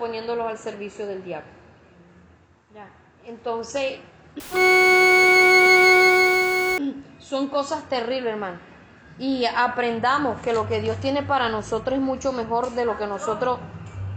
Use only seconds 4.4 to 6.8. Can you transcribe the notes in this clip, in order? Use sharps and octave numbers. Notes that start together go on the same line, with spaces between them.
F#4 C#7